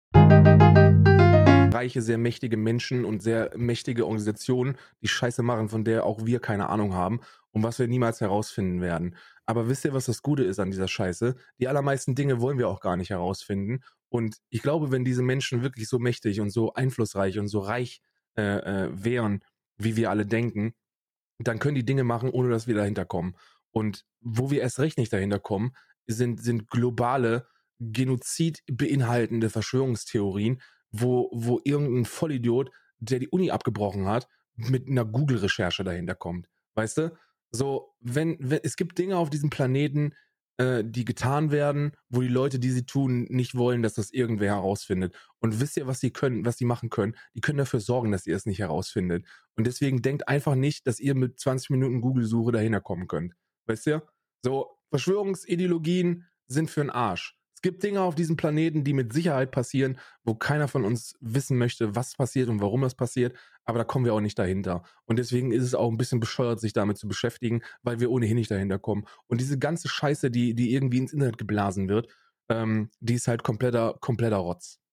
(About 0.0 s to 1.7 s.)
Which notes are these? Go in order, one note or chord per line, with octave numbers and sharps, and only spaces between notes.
G2 D#3 G#3 F4 G#4
D#4 G4
D#4 G4
F4 G#4
D#4 G4
G4
F4
D#4
C#4 F4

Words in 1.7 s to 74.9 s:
reiche, sehr mächtige Menschen und sehr mächtige Organisationen, die Scheiße machen, von der auch wir keine Ahnung haben und was wir niemals herausfinden werden. Aber wisst ihr, was das Gute ist an dieser Scheiße? Die allermeisten Dinge wollen wir auch gar nicht herausfinden. Und ich glaube, wenn diese Menschen wirklich so mächtig und so einflussreich und so reich äh, äh, wären, wie wir alle denken, dann können die Dinge machen, ohne dass wir dahinter kommen. Und wo wir erst recht nicht dahinter kommen, sind, sind globale, Genozid beinhaltende Verschwörungstheorien, wo, wo irgendein Vollidiot, der die Uni abgebrochen hat, mit einer Google-Recherche dahinter kommt. Weißt du? So, wenn, wenn, es gibt Dinge auf diesem Planeten, äh, die getan werden, wo die Leute, die sie tun, nicht wollen, dass das irgendwer herausfindet. Und wisst ihr, was sie können, was sie machen können? Die können dafür sorgen, dass ihr es nicht herausfindet. Und deswegen denkt einfach nicht, dass ihr mit 20 Minuten Google-Suche dahinter kommen könnt. Weißt ihr? So, Verschwörungsideologien sind für den Arsch. Es gibt Dinge auf diesem Planeten, die mit Sicherheit passieren, wo keiner von uns wissen möchte, was passiert und warum das passiert, aber da kommen wir auch nicht dahinter. Und deswegen ist es auch ein bisschen bescheuert, sich damit zu beschäftigen, weil wir ohnehin nicht dahinter kommen. Und diese ganze Scheiße, die, die irgendwie ins Internet geblasen wird, ähm, die ist halt kompletter, kompletter Rotz.